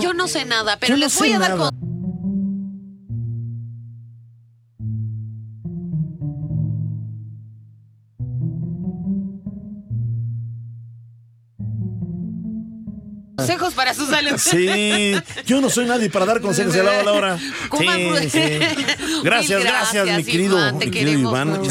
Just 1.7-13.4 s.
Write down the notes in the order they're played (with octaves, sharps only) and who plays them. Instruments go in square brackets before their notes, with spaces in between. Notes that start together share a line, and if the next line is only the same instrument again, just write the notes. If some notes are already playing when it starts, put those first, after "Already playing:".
Already playing: [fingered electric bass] B2
F3
F#3
G3
A#2
A2
F3
D#3
D3
D3
A2 D#3
B2
E3
F3
F#3
G3
G#3
A#2
A2 G#3
F#3
F3
A3
A3
G#3